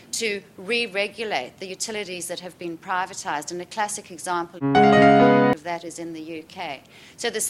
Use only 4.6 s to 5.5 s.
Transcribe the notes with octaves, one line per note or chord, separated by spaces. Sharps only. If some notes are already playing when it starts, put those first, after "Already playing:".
Already playing: C#3
G#3 F#5
F5
D#5
C#3
F5
B3